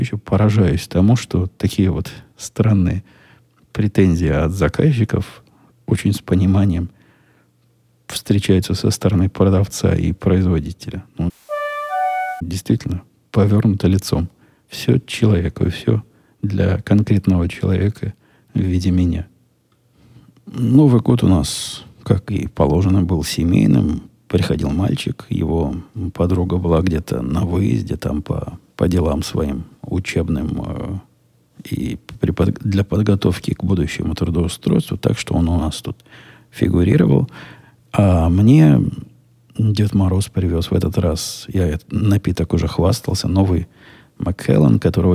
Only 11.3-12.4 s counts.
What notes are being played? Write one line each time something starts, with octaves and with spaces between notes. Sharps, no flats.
D5
F#5